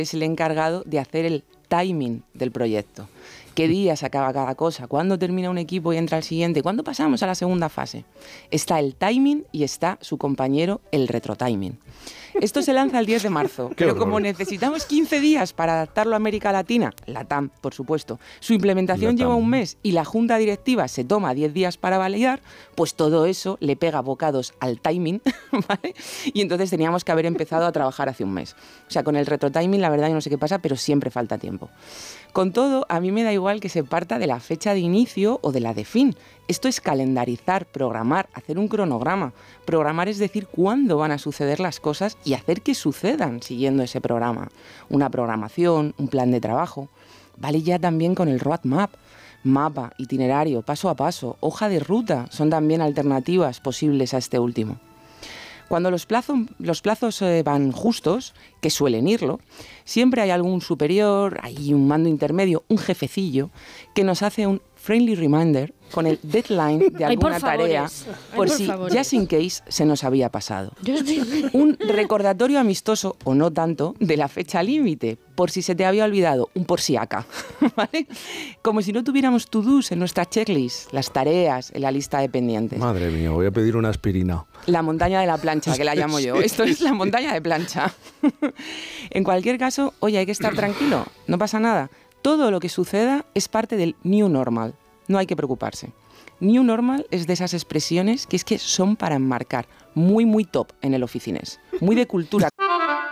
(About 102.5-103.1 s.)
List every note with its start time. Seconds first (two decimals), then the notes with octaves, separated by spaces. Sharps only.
102.60 G4
102.69 F4
102.79 E4
102.87 D4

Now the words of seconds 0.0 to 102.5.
es el encargado de hacer el timing del proyecto. ¿Qué día se acaba cada cosa? ¿Cuándo termina un equipo y entra el siguiente? ¿Cuándo pasamos a la segunda fase? Está el timing y está su compañero el retrotiming. Esto se lanza el 10 de marzo, Qué pero horror. como necesitamos 15 días para adaptarlo a América Latina, la TAM, por supuesto, su implementación lleva un mes y la junta directiva se toma 10 días para validar, pues todo eso le pega bocados al timing, ¿vale? Y entonces teníamos que haber empezado a trabajar hace un mes. O sea, con el retrotiming, la verdad, yo no sé qué pasa, pero siempre falta tiempo. Con todo, a mí me da igual que se parta de la fecha de inicio o de la de fin. Esto es calendarizar, programar, hacer un cronograma. Programar es decir cuándo van a suceder las cosas y hacer que sucedan siguiendo ese programa. Una programación, un plan de trabajo. Vale ya también con el roadmap. Mapa, itinerario, paso a paso, hoja de ruta son también alternativas posibles a este último. Cuando los, plazo- los plazos eh, van justos, que suelen irlo, siempre hay algún superior, hay un mando intermedio, un jefecillo, que nos hace un friendly reminder con el deadline de Ay, por alguna tarea favores. Ay, por por si favores. just in case se nos había pasado. Un recordatorio amistoso, o no tanto, de la fecha límite, por si se te había olvidado, un por si acá, ¿vale? Como si no tuviéramos to-dos en nuestra checklist, las tareas, en la lista de pendientes. Madre mía, voy a pedir una aspirina. La montaña de la plancha, que la llamo yo. Esto es la montaña de plancha. en cualquier caso, oye, hay que estar tranquilo, no pasa nada. Todo lo que suceda es parte del new normal, no hay que preocuparse. New normal es de esas expresiones que es que son para enmarcar, muy, muy top en el oficinés, muy de cultura